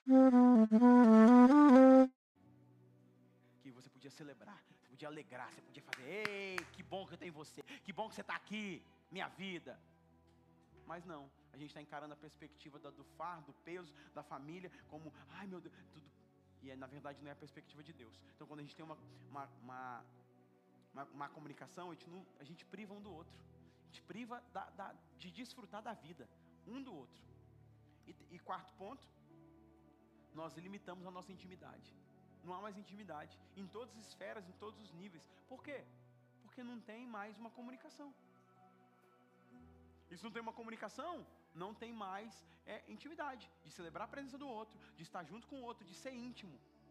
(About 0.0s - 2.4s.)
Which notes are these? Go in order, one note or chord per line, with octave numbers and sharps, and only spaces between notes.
C4
B3
A3
A3
B3
A3
B3
C4
D4
B3
C4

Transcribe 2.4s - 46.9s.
Que você podia celebrar, você podia alegrar, você podia fazer, ei, que bom que eu tenho você, que bom que você está aqui, minha vida. Mas não, a gente está encarando a perspectiva do fardo, do peso da família, como, ai meu Deus, tudo. E é, na verdade não é a perspectiva de Deus. Então quando a gente tem uma, uma, uma, uma, comunicação, a gente, não, a gente priva um do outro. A gente priva da, da, de desfrutar da vida, um do outro. E, e quarto ponto, nós limitamos a nossa intimidade. Não há mais intimidade em todas as esferas, em todos os níveis. Por quê? Porque não tem mais uma comunicação. Isso não tem uma comunicação, não tem mais é, intimidade, de celebrar a presença do outro, de estar junto com o outro, de ser íntimo,